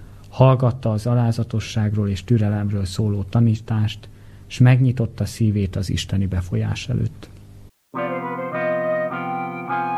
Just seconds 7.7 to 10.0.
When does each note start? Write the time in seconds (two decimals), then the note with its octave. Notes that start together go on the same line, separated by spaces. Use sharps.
7.94 C3 F3 B3 F4 D5
8.08 C5
8.21 B4
8.35 C5
8.52 C3 F3 B3 F4 D#5
9.10 C3 F3 B3 F4 G5
9.63 G5
9.68 C3 F3 B3 F4 G#5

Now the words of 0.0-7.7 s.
hallgatta az alázatosságról és türelemről szóló tanítást, és megnyitotta szívét az isteni befolyás előtt.